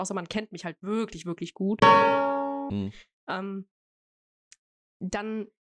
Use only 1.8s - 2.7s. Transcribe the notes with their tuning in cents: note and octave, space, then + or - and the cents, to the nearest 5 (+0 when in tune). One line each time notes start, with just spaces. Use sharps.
C#4 +10 A#4 -30